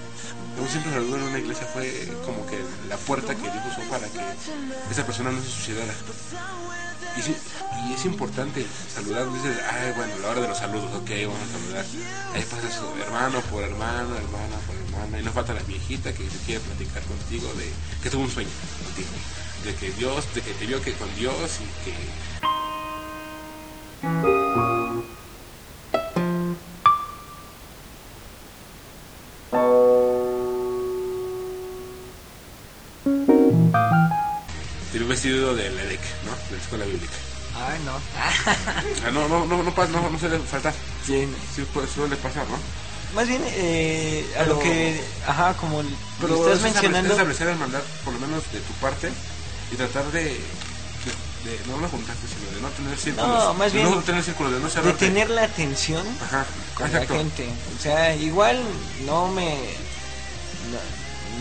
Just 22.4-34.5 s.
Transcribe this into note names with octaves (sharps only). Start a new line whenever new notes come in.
D#4 C6
E3 C#4
F#2 G4 A#4 F5 D#6
A#2 C#6
E5
F3
D6
B2 A5 C#6
C#4
C4 C#4 D#4 F#4 A#4
A#2 E3
A2 F5 D6 D#6 G6
E3 G5 F6
G#5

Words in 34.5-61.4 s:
te vio vestido de la EDEC, ¿no? De la escuela bíblica. Ay, no. Ah, no, no, no, no, pasa- no, no suele faltar. Sí, Sí, pues, suele pasar, ¿no? Más bien, eh, a Pero- lo que, ajá, como Pero estás mencionando, es establecer hermandad, por lo menos de tu parte, y tratar de, de, de- no no juntarte, sino de no tener círculos. No, más de bien no tener círculos, de no de tener la atención Ajá, con exacto. la gente. O sea, igual no me, no,